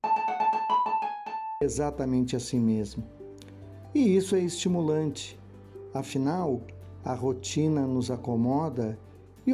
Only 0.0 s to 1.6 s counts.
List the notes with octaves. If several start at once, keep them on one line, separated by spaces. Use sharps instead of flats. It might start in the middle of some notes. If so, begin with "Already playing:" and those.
A5
A5
F#5
A5
A5
B5
A5
G#5
A5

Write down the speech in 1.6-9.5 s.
exatamente assim mesmo. E isso é estimulante. Afinal, a rotina nos acomoda e